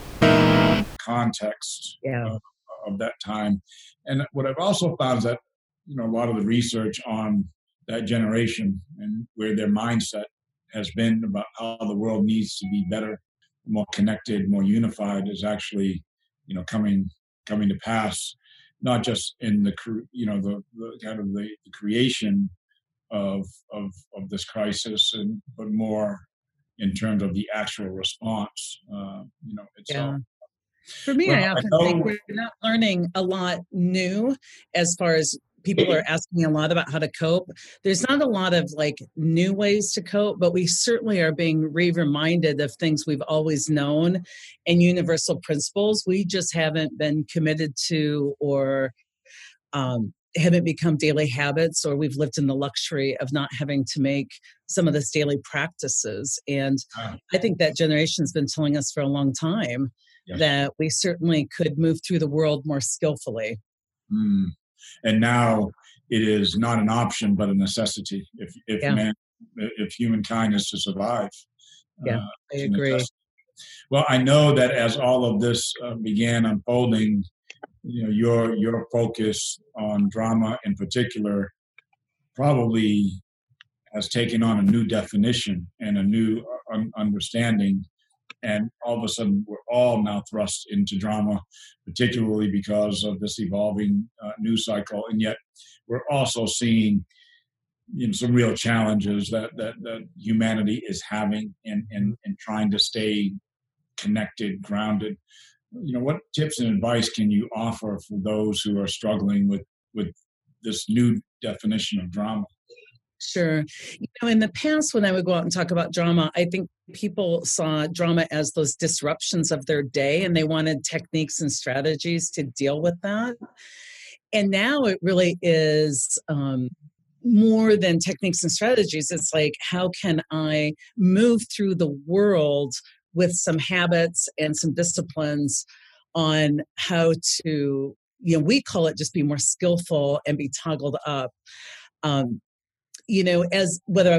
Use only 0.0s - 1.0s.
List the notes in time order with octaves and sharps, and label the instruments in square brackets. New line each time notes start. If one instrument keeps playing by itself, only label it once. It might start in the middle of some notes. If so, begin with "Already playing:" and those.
[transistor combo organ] A#2 E3 [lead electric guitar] G#3 B3 [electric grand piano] D#4 A#4 E5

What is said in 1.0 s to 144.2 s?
context yeah. of, of that time. And what I've also found is that, you know, a lot of the research on that generation and where their mindset has been about how the world needs to be better more connected, more unified is actually, you know, coming coming to pass, not just in the you know the, the kind of the, the creation of of of this crisis, and but more in terms of the actual response, uh, you know, itself. Yeah. For me, well, I often I think we're not learning a lot new as far as people are asking a lot about how to cope. There's not a lot of like new ways to cope, but we certainly are being re reminded of things we've always known and universal principles we just haven't been committed to or um, haven't become daily habits or we've lived in the luxury of not having to make some of this daily practices and i think that generation's been telling us for a long time that we certainly could move through the world more skillfully mm. And now it is not an option but a necessity. If if yeah. man if humankind is to survive yeah uh, i agree. well i know that as all of this uh, began unfolding you know your your focus on drama in particular probably has taken on a new definition and a new uh, un- understanding and all of a sudden we're all now thrust into drama particularly because of this evolving uh, news cycle. And yet we're also seeing you know some real challenges that that, that humanity is having in, in in trying to stay connected grounded. You know what tips and advice can you offer for those who are struggling with with this new definition of drama? Sure. You know, in the past, when I would go out and talk about drama, I think people saw drama as those disruptions of their day and they wanted techniques and strategies to deal with that. And now it really is um, more than techniques and strategies. It's like, how can I move through the world with some habits and some disciplines on how to you know we call it just be more skillful and be toggled up um, you know as whether i